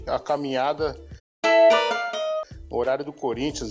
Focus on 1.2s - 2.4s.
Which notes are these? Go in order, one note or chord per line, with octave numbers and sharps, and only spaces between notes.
E4 A4 E5
A#4 B4 D5
F5
D#5